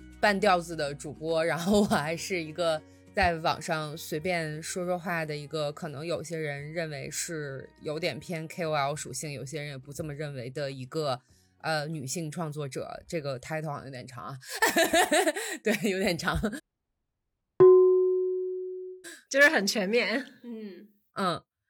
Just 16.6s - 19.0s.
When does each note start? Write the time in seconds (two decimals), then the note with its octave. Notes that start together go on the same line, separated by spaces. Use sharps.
17.60 F#4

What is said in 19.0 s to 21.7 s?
就是很全面，嗯嗯，